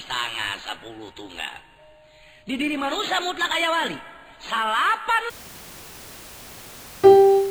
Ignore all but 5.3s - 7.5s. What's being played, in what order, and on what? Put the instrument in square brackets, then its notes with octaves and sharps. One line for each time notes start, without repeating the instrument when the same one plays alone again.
[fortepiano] G4